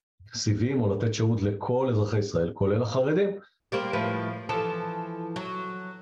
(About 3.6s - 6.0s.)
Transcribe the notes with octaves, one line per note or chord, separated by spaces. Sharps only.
G3 A#3 C4
A2 F3 B4
E3 F3 A4
F#3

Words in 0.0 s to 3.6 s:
סיבים או לתת שירות לכל אזרחי ישראל, כולל החרדים,